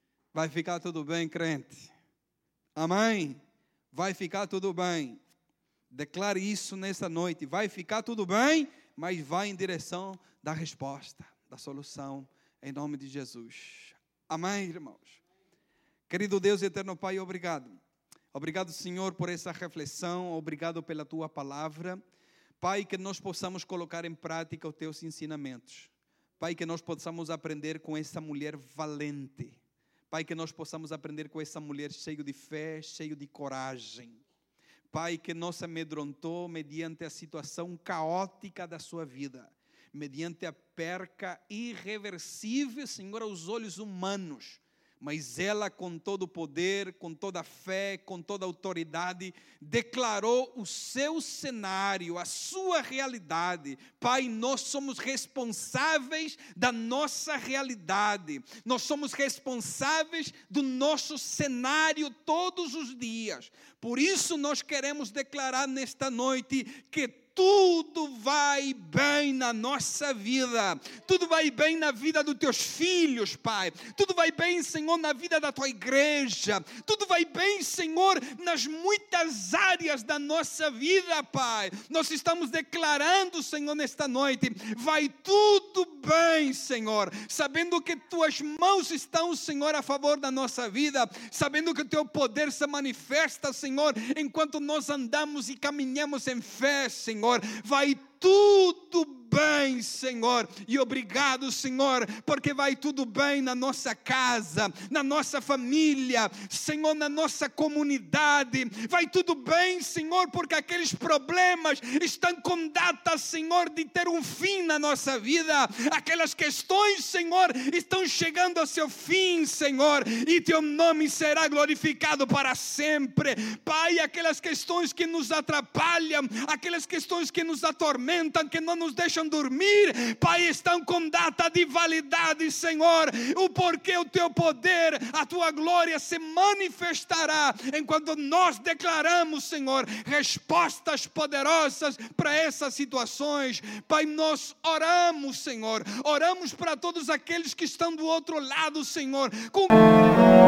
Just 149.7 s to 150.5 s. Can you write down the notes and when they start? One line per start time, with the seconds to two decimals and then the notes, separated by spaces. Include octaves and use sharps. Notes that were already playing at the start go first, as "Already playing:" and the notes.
Already playing: D#3 F3 A3
150.14 E3 F#3 A#3